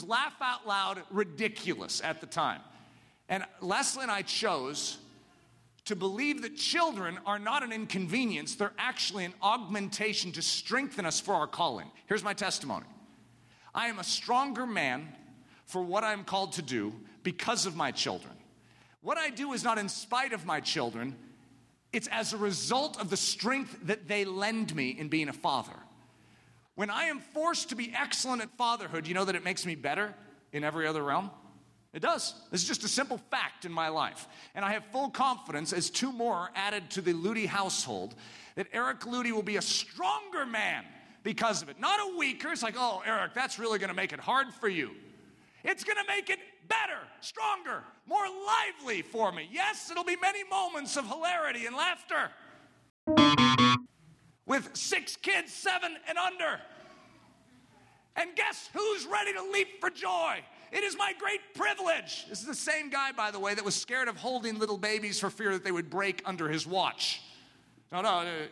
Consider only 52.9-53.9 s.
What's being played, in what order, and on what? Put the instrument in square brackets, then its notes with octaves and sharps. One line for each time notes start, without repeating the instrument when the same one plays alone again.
[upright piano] D#4
[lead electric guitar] D3 [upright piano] D4
[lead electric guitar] C3 [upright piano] B3
[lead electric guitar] B2 [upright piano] B3